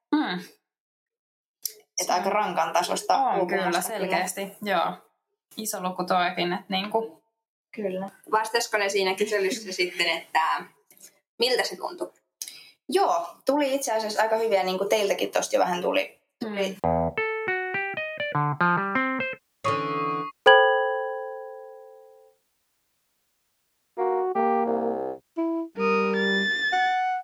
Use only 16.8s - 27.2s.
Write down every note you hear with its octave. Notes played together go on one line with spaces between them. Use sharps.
E2
A4
F#4
G4
D#5
D5
D3
F3
G3
C4
C5
D3 E3 C#4 C#6 D#6 C7
A4 C5 G5 B5 G#6 F#7
A#3 F#4
A#3 G4
C2
E4
G3 A#4 D#6
A6
F#5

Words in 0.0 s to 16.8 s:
Mm. Että aika rankan tasosta On kyllä, selkeästi. Joo. Iso luku toikin, että niin kuin, Kyllä. Vastasiko ne siinä kyselyssä sitten, että miltä se tuntuu? Joo, tuli itse asiassa aika hyviä, niin kuin teiltäkin tuosta jo vähän tuli, tuli Mm.